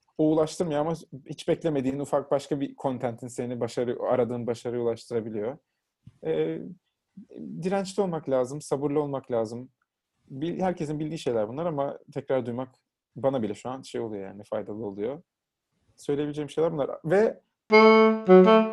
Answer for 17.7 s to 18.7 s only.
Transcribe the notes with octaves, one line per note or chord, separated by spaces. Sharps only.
A3
F#3
A3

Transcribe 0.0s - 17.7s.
O ulaştırmıyor ama hiç beklemediğin ufak başka bir kontentin seni başarı, aradığın başarıya ulaştırabiliyor. E, dirençli olmak lazım, sabırlı olmak lazım. Bil, herkesin bildiği şeyler bunlar ama tekrar duymak bana bile şu an şey oluyor yani faydalı oluyor. Söyleyebileceğim şeyler bunlar. Ve